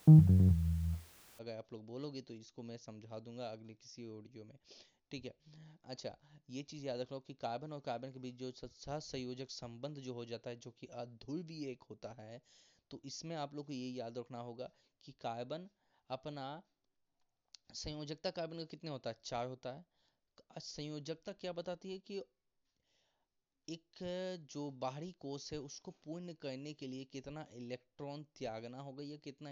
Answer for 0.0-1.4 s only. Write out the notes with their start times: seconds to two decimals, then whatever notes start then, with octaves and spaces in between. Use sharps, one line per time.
0.07 D#3
0.18 F#2
0.29 F#2
0.40 F#2
0.51 E2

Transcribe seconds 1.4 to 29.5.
अगर आप लोग बोलोगे तो इसको मैं समझा दूँगा अगले किसी ऑडियो में। ठीक है। अच्छा ये चीज़ याद रखो कि कार्बन और कार्बन के बीच जो सहसंयोजक संबंध जो हो जाता है, जो कि अध्रुवीय एक होता है तो इसमें आप लोग को ये याद रखना होगा कि कार्बन अपना संयोजकता कार्बन का कितने होता है? चार होता है। संयोजकता क्या बताती है कि एक जो बाहरी कोष है, उसको पूर्ण करने के लिए कितना इलेक्ट्रॉन त्यागना होगा या कितना